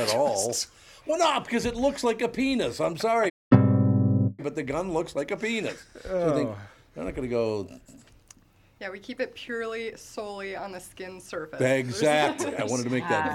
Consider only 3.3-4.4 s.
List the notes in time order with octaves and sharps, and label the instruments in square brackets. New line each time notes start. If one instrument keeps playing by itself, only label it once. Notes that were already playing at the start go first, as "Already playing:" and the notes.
[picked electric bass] G#2 B2 G3 C4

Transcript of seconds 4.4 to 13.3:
but the gun looks like a penis. So I think they're not going to go. Yeah, we keep it purely solely on the skin surface. Exactly. I wanted to make that